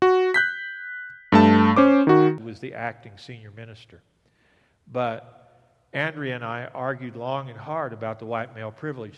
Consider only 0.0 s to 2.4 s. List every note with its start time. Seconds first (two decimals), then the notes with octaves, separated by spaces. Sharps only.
0.02 F#4
0.34 F#6 G6 B6
1.32 G2 A3 A5
1.76 C#4 C5 D6
2.07 D#3 F#4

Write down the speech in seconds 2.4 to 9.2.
was the acting senior minister. But Andrea and I argued long and hard about the white male privilege